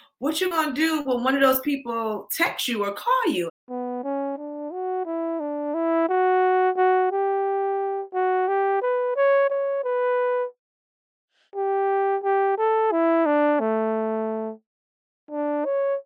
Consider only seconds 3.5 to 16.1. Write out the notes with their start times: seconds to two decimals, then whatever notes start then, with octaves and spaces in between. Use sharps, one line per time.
3.70 B3
4.04 C#4
4.38 D4
4.72 F#4
5.06 E4
5.40 D4
5.74 E4
6.09 F#4
6.77 F#4
7.11 G4
8.14 F#4
8.48 G4
8.82 B4
9.16 C#5
9.50 C#5
9.84 B4
11.56 G4
12.24 G4
12.58 A4
12.92 E4
13.26 D4
13.60 A3
15.31 D4
15.65 C#5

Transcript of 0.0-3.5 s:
what you gonna do when one of those people text you or call you?